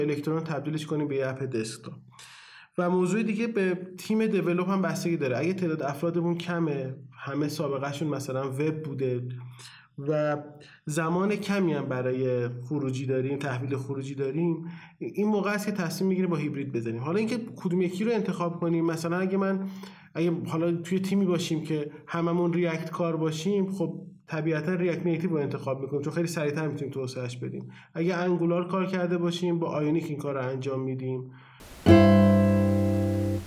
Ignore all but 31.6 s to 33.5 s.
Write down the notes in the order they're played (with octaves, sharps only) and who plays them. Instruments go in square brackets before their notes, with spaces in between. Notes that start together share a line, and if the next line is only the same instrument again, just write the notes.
[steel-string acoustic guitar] G2 E4 C5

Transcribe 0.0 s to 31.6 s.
الکترون تبدیلش کنیم به یه اپ دسکتاپ. و موضوع دیگه به تیم develop هم بستگی داره. اگه تعداد افرادمون کمه همه سابقهشون مثلا وب بوده و زمان کمی هم برای خروجی داریم تحویل خروجی داریم این موقع است که تصمیم می‌گیریم با هیبرید بزنیم. حالا اینکه کدوم یکی رو انتخاب کنیم مثلا اگه من اگه حالا توی تیمی باشیم که هممون React کار باشیم خب طبیعتا React Native رو انتخاب می‌کنیم چون خیلی سریعتر می‌تونیم توسعهش بدیم. اگه Angular کار کرده باشیم با Ionic این کار رو انجام میدیم.